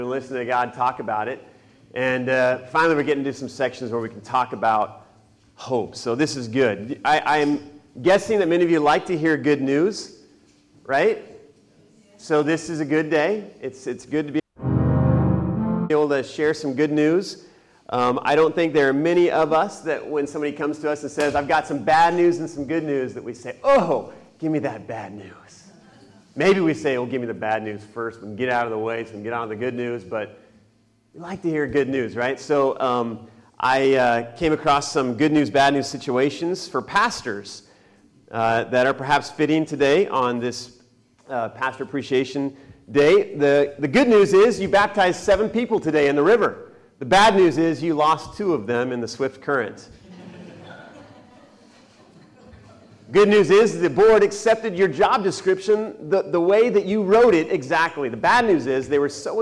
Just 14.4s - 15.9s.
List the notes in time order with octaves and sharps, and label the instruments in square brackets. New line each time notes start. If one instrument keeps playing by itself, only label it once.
[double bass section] E2 A2 C3 D#3 E3 F#3
E2 F3 A3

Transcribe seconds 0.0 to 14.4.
been listening to God talk about it. And uh, finally, we're getting to some sections where we can talk about hope. So this is good. I, am guessing that many of you like to hear good news, right? So this is a good day. It's, it's good to be